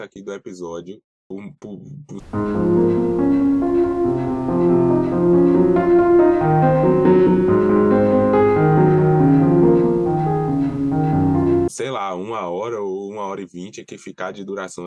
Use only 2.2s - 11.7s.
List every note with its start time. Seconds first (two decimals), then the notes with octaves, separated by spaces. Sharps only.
2.33 G#2
2.55 F3
2.76 A#3
2.97 A#3
3.19 C#4
3.41 C#4
3.62 F4
3.84 F4
4.04 C3
4.27 C3
4.48 F3
4.69 C3
4.90 D#4
5.12 F3
5.33 C#4
5.55 F#3
5.76 F4
5.99 F4
6.19 D#4
6.41 D#3
6.62 C4
6.83 F#3
7.05 F#3
7.27 F#3
7.48 G#2
7.69 G#2
7.91 C4
8.12 C4
8.33 G#4
8.56 D#3
8.77 F#3
8.98 D#3
9.20 C#3
9.41 F3
9.63 A#3
9.84 A#3
10.06 D#3
10.26 G#4
10.48 C#3
10.69 C#3
10.91 D#3
11.13 F#2
11.35 F4